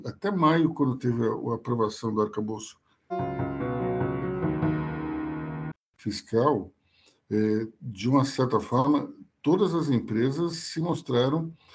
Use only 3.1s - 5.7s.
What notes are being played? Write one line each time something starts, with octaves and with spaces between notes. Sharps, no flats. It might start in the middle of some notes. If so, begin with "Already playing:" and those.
Already playing: F#3 F4
C#2
C#2
B2
F#3
C#2
F#3
D#2
D#2